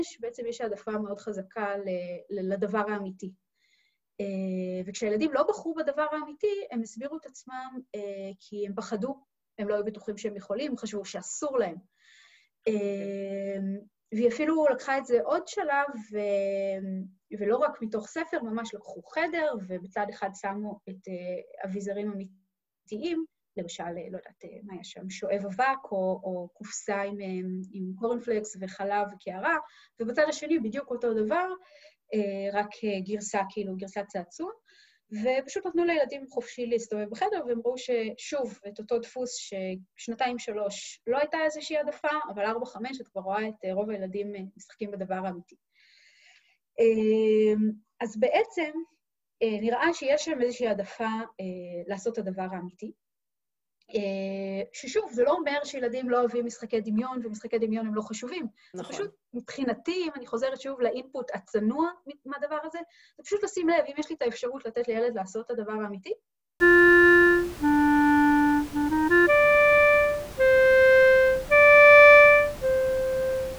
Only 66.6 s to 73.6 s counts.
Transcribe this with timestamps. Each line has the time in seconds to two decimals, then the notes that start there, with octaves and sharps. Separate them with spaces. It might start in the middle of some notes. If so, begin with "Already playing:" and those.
Already playing: F4
67.61 D4
68.72 D4
68.90 D#4
69.09 F4
69.28 D5
70.39 C5
71.51 D5
72.62 C5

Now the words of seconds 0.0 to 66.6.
בעצם יש העדפה מאוד חזקה לדבר האמיתי. אה, וכשהילדים לא בחרו בדבר האמיתי, הם הסבירו את עצמם אה, כי הם פחדו, הם לא היו בטוחים שהם יכולים, הם חשבו שאסור להם. אה, והיא אפילו לקחה את זה עוד שלב, ו... ולא רק מתוך ספר, ממש לקחו חדר, ובצד אחד שמו את אביזרים אמיתיים, למשל, לא יודעת מה היה שם, שואב אבק, או, או קופסה עם, עם קורנפלקס וחלב וקערה, ובצד השני בדיוק אותו דבר, אה, רק גרסה, כאילו, גרסת צעצוע. ופשוט נתנו לילדים חופשי להסתובב בחדר, והם ראו ששוב, את אותו דפוס ששנתיים-שלוש לא הייתה איזושהי העדפה, אבל ארבע-חמש את כבר רואה את רוב הילדים אה, משחקים בדבר האמיתי. אה, אז בעצם נראה שיש שם איזושהי העדפה לעשות את הדבר האמיתי. אה, ששוב, זה לא אומר שילדים לא אוהבים משחקי דמיון, ומשחקי דמיון הם לא חשובים. נכון. זה פשוט, מבחינתי, אם אני חוזרת שוב לאינפוט הצנוע מהדבר הזה, זה פשוט לשים לב, אם יש לי את האפשרות לתת לילד לעשות את הדבר האמיתי,